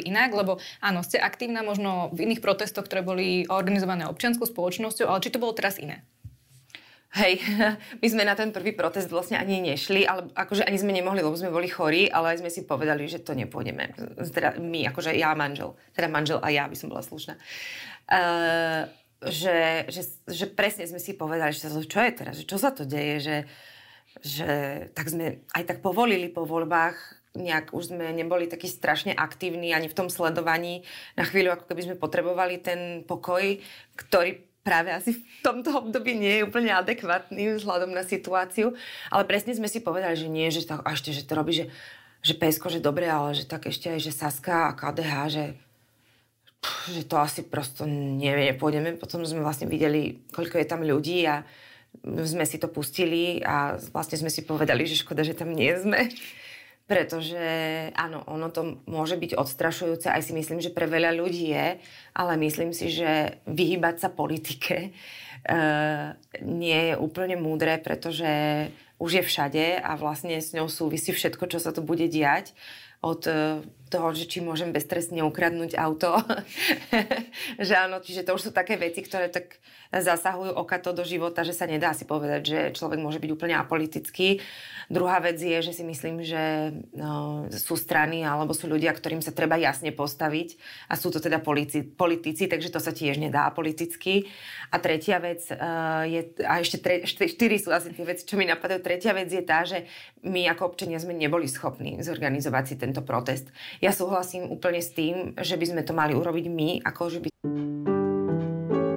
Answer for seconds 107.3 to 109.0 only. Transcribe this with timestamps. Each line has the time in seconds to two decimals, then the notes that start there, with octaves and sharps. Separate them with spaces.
107.44 D3
107.86 G3 D4 G4
108.28 E3
108.69 A3 C#4 G4 C#5